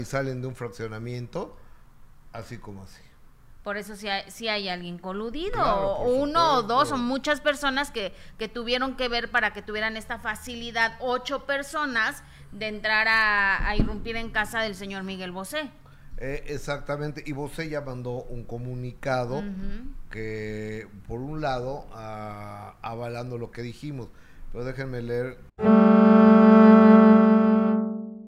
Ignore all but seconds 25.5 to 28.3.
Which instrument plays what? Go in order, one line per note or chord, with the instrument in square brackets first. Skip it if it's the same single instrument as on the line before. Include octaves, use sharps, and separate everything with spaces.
[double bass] G3 A3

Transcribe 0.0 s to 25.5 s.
y salen de un fraccionamiento así como así. Por eso sí hay, sí hay alguien coludido, Claro, o uno o dos o muchas personas que, que tuvieron que ver para que tuvieran esta facilidad, ocho personas, de entrar a, a irrumpir en casa del señor Miguel Bosé. Eh, exactamente, y Bosé ya mandó un comunicado que, por un lado, ah, avalando lo que dijimos, pero déjenme leer